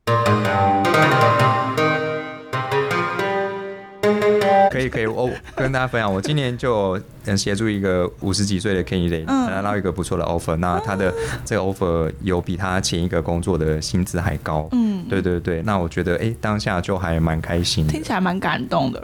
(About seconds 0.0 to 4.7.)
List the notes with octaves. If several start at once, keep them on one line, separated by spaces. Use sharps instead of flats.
A#2
G#2
G2
F3
D#3
C#3
C3
A#2
C3
D#3
C3
C#3
F3
G3
G#3
G#3
G3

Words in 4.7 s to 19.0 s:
可以可以，我跟大家分享，我今年就 协助一个五十几岁的 candidate 拿到一个不错的 offer，那他的 这个 offer 有比他前一个工作的薪资还高。嗯，对对对，那我觉得哎、欸，当下就还蛮开心的，听起来蛮感动的。